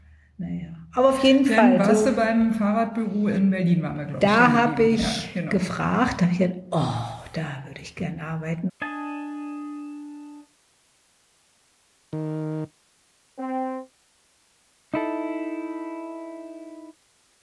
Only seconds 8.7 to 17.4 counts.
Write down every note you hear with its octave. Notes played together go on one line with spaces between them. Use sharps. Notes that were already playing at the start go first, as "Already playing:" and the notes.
D4 D#5 G#5 A5
D#3
C4
D#4 E4 A4